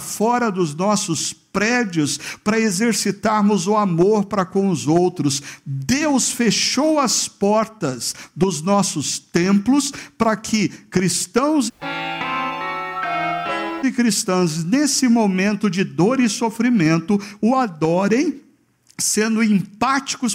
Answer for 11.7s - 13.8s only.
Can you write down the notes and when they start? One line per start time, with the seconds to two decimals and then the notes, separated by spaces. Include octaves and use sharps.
11.82 E3 C#4 G5 A5
12.21 B3 C4 C5 G5
12.61 F#4 E6
13.03 E3 D#4 F5 G5 G6
13.46 G#3 E4 C#5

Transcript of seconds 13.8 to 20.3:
e cristãs, nesse momento de dor e sofrimento, o adorem sendo empáticos